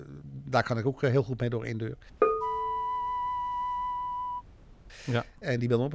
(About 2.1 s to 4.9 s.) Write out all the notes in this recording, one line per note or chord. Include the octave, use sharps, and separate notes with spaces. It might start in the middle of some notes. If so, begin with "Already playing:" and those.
A4
B5